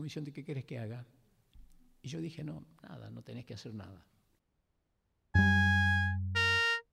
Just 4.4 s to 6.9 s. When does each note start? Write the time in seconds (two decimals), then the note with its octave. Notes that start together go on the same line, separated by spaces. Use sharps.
5.35 F#2 G3 G#5
6.36 A#4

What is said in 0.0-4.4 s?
diciendo, ¿qué quieres que haga? Y yo dije, no, nada, no tenés que hacer nada.